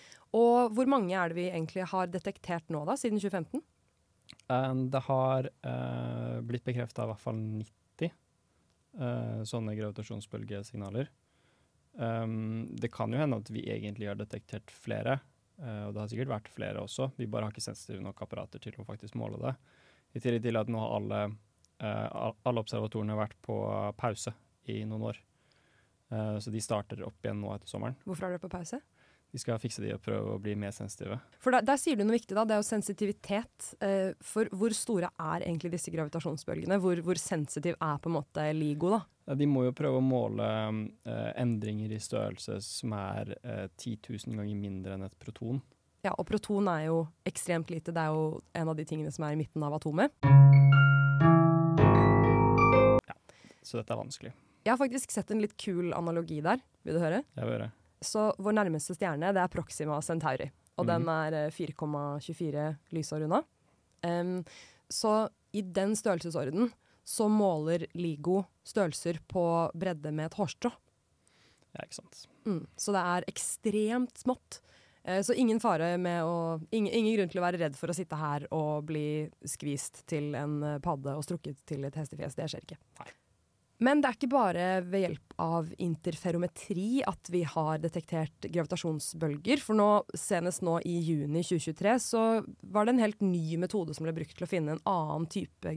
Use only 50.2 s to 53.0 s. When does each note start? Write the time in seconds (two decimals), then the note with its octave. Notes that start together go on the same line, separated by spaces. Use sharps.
50.23 C#3
50.53 C#7
50.72 F6
51.20 E3
51.77 G#1
51.95 B6
52.23 A#4
52.58 D6
52.72 C5